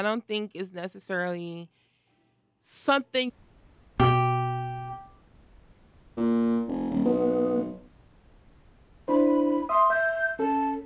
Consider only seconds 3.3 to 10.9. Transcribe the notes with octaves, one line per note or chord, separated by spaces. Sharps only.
B2 G4
A#2
F1
D#1
B1 B3
D4 E4 C5 B5
E5 C6 D#6
E5 G6
C#4 A4 A5